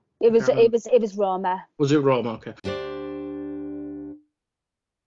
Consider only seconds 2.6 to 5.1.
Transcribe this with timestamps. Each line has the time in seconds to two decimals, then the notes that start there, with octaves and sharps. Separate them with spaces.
2.64 D2 D4 G4 C5 D5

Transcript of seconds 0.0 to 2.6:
It was it was it was Roma. Was it Roma? Okay.